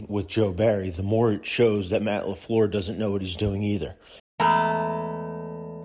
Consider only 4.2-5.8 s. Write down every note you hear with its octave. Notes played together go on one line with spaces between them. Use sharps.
E2 G#3 A3 A#5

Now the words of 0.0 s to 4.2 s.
with Joe Barry, the more it shows that Matt LaFleur doesn't know what he's doing either.